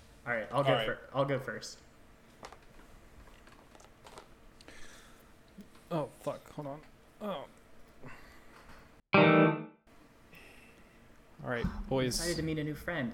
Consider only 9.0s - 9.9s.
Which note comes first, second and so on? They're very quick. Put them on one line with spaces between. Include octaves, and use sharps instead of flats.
G3 D#3 E3 A3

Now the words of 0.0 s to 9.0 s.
All right, I'll go. All right. fir- I'll go first. Oh fuck! Hold on. Oh.